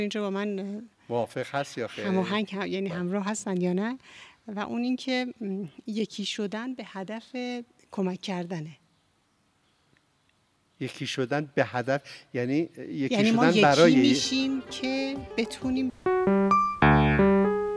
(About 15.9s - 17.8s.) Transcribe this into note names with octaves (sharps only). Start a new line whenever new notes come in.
F#4
G3
D6
D2
G3
G#4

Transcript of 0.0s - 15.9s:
اینجا با من موافق هست یا خیر؟ هماهنگ هم- یعنی همراه هستن یا نه؟ و اون اینکه یکی شدن به هدف کمک کردنه. یکی شدن به هدف یعنی یکی یعنی ما شدن یکی برای میشیم که بتونیم